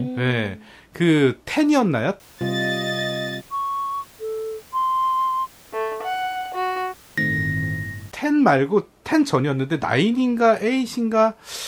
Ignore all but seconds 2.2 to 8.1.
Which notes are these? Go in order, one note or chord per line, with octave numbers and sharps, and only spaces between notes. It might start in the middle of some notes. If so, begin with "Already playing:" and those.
C3 G3 F4 D#5 A6
C#6
A4
C6
A3
F#5
F#4
G1 A2 D#3 A3 C4 A#6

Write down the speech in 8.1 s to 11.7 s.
10 말고 10 전이었는데, 9인가 8인가,